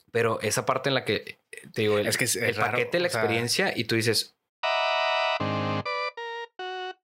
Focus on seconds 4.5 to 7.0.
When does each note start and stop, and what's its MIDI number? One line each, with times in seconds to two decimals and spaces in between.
4.63 5.37 75
4.63 5.37 76
4.63 5.37 78
4.63 5.37 82
4.63 5.37 83
4.63 5.37 86
5.40 5.80 44
5.40 5.80 51
5.40 5.80 60
5.40 5.80 62
5.86 6.09 71
5.86 6.09 74
5.86 6.09 86
6.17 6.44 70
6.59 6.91 66